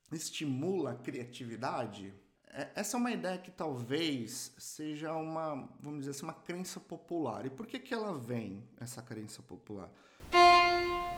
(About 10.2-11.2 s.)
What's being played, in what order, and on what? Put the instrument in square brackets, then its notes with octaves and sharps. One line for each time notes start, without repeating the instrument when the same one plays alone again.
[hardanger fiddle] F4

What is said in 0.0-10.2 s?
estimula a criatividade? É, essa é uma ideia que talvez seja uma, vamos dizer assim, uma crença popular. E por que, que ela vem, essa crença popular?